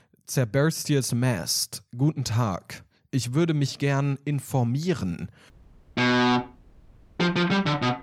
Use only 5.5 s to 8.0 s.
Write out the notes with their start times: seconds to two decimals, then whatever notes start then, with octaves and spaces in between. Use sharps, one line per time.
5.98 B2
7.21 F3
7.36 F3
7.51 G3
7.66 D3
7.82 B2